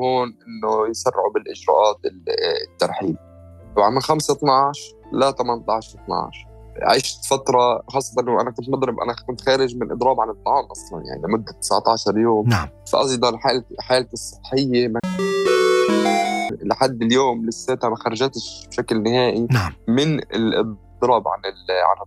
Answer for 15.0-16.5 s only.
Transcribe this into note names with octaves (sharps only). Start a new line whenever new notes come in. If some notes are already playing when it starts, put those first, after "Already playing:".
F#3
G4
F#4 A4 B4
G#3 E4
F5 G5
F#5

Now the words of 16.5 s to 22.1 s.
لحد اليوم لساتها ما خرجتش بشكل نهائي نعم. من الإضراب عن عن